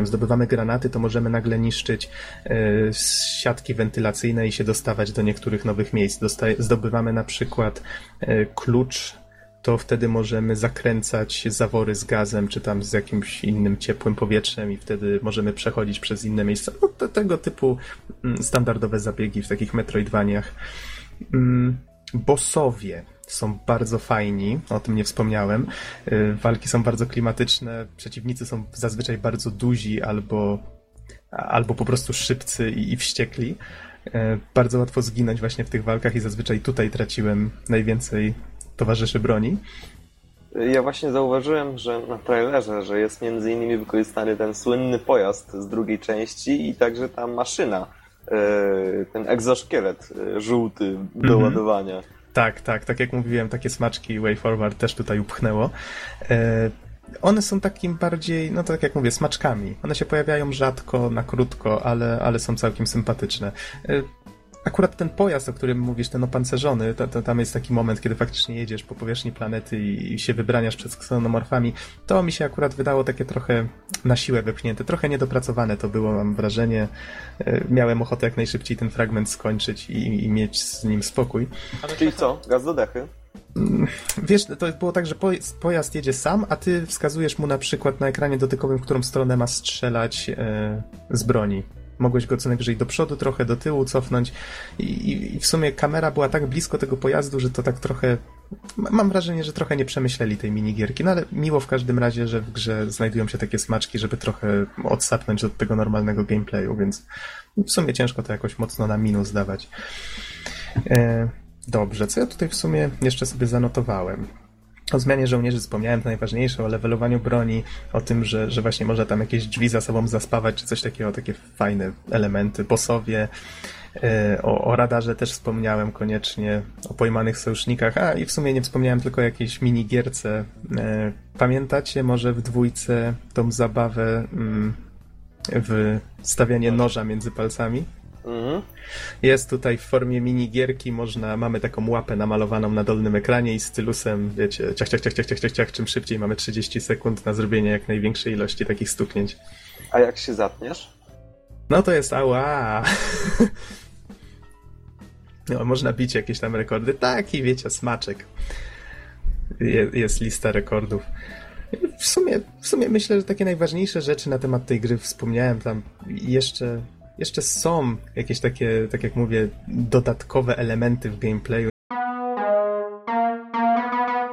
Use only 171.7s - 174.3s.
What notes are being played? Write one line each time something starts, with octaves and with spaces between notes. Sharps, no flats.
B3
G#3
A#3
A#3
B3
B3
B3